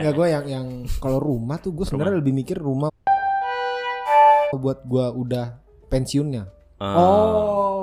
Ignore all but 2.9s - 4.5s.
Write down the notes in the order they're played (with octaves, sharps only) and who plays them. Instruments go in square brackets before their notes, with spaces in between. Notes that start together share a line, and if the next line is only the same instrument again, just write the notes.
[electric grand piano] G5
[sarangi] B4
[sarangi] D5 [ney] A5